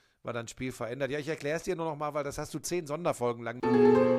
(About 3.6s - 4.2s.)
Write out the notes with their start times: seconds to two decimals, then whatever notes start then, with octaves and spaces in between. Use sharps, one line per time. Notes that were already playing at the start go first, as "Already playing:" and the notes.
3.63 B2 A4
3.73 G#4
3.85 A4
3.95 C5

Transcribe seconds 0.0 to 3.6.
er ein Spiel verändert. Ja, ich erkläre es dir nur noch mal, weil das hast du zehn Sonderfolgen lang